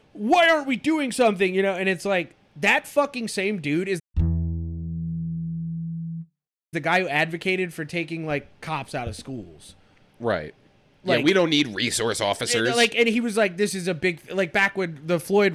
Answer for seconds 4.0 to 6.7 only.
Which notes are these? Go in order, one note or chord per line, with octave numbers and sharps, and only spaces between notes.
E2 E3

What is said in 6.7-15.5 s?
the guy who advocated for taking like cops out of schools. right. Like- yeah, we don't need resource officers. And, like and he was like this is a big like back when the floyd